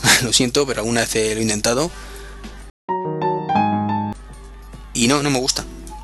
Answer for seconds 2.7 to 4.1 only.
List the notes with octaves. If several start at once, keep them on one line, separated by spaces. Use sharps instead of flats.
F#3 A#5
D#3
F#3 A5
F#3
G5
G#2 G#5
G#2
A5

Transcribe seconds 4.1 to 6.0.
y no, no me gusta.